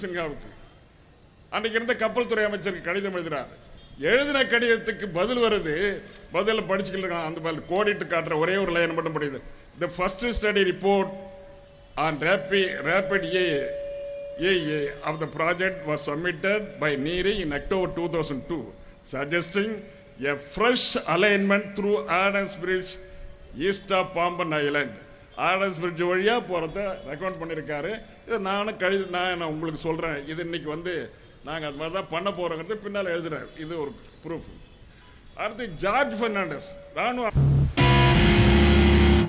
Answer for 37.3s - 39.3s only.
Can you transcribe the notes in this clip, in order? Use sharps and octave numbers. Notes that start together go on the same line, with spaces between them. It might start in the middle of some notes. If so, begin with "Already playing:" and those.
D1 C#3
B1 C3 C#4 F4 B4
G#1 D2 G#2 E3 F3
C2 G2 A#2
D2 D3